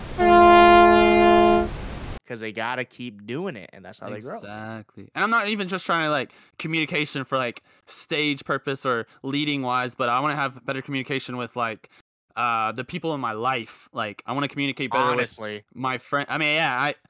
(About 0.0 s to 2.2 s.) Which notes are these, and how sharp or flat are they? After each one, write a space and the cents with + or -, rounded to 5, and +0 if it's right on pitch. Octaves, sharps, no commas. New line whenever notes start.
G#3 +45 F4 +0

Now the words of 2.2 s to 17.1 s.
Because they gotta keep doing it and that's how they grow. Exactly. And I'm not even just trying to like communication for like stage purpose or leading wise, but I want to have better communication with like uh the people in my life. Like I want to communicate better with Honestly. my friend. I mean, yeah, I